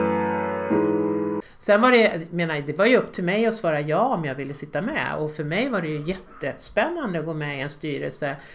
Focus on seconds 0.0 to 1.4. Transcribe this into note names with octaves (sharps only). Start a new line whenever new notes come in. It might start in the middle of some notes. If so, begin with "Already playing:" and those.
Already playing: F#2 E3 A3 B4
G#2 E3 G#3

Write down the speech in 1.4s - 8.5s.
Sen var det, menar, det var ju upp till mig att svara ja om jag ville sitta med. Och för mig var det ju jättespännande att gå med i en styrelse